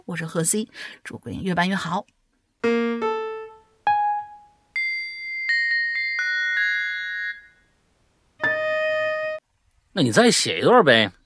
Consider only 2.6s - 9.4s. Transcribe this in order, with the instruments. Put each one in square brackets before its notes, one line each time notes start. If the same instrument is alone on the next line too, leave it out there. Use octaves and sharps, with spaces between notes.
[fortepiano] A#3
A4
[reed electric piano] G#5
[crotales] C7
A#6
A#6
C7
F#6
G#6
[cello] D#5 [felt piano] A6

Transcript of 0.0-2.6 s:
我是贺 C，祝鬼影越办越好。